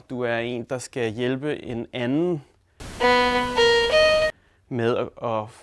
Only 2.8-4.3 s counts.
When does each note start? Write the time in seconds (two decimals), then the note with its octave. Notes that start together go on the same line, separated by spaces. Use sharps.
3.00 B3
3.57 A#4
3.91 D#5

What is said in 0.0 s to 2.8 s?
Du er en, der skal hjælpe en anden